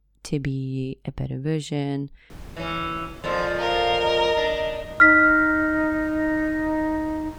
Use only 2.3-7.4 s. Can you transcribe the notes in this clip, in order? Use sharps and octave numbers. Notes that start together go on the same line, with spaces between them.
E3 C#4
F2 A#2 F3 C6
A#4 F5
D#5
D4
D#4 F6 B6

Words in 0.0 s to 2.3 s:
to be a better version